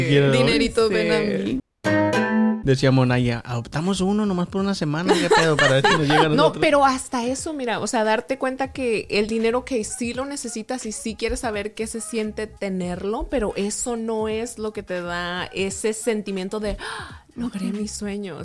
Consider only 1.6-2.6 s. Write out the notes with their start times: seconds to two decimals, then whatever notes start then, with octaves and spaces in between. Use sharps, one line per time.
1.84 G#2 F#3 D#4
2.13 A3 G4 B4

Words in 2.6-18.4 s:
Decía Monaya, adoptamos uno nomás por una semana, ¿qué pedo? Para ver si nos llega a No, pero hasta eso, mira, o sea, darte cuenta que el dinero que sí lo necesitas y sí quieres saber qué se siente tenerlo, pero eso no es lo que te da ese sentimiento de "Ah, logré mi sueño,